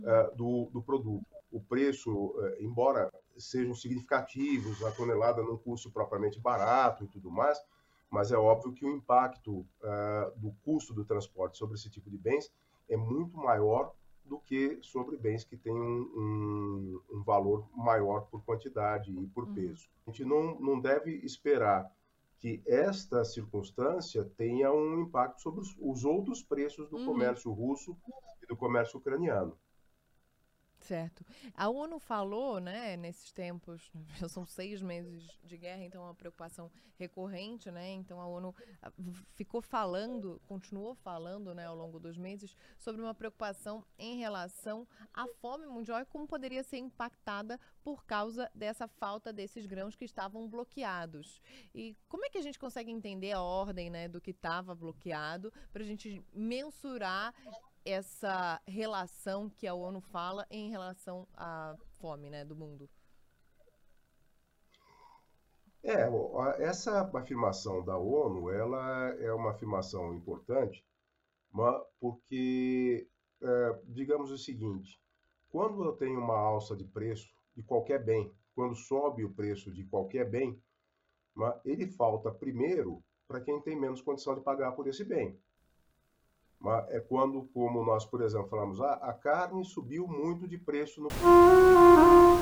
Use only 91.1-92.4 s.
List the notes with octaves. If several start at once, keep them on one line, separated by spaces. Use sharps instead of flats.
F4
F#4
F4
D#4
F4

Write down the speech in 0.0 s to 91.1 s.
uh, do, do, produto. O preço, uh, embora sejam significativos, a tonelada não custe propriamente barato e tudo mais, mas é óbvio que o impacto uh, do custo do transporte sobre esse tipo de bens é muito maior do que sobre bens que têm um, um, um valor maior por quantidade e por uhum. peso. A gente não, não deve esperar que esta circunstância tenha um impacto sobre os, os outros preços do uhum. comércio russo e do comércio ucraniano. Certo. A ONU falou, né, nesses tempos, já são seis meses de guerra, então é uma preocupação recorrente, né? Então a ONU ah, ficou falando, continuou falando, né, ao longo dos meses, sobre uma preocupação em relação à fome mundial e como poderia ser impactada por causa dessa falta desses grãos que estavam bloqueados. E como é que a gente consegue entender a ordem, né, do que estava bloqueado para a gente mensurar essa relação que a ONU fala em relação à fome né, do mundo? É, essa afirmação da ONU, ela é uma afirmação importante, porque, é, digamos o seguinte, quando eu tenho uma alça de preço de qualquer bem, quando sobe o preço de qualquer bem, ele falta primeiro para quem tem menos condição de pagar por esse bem é quando, como nós, por exemplo, falamos, ah, a carne subiu muito de preço no